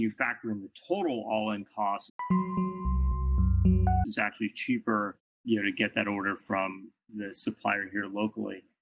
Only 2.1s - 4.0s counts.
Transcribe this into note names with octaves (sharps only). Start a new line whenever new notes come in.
B5
F#3 C6
F#3
C2
C2
F#2
F#3
F#5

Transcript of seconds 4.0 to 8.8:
is actually cheaper, you know, to get that order from the supplier here locally.